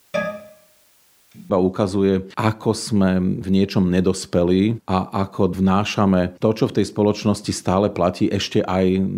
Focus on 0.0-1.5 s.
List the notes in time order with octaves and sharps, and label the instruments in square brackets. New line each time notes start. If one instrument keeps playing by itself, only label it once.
[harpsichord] D5 D#5 G#5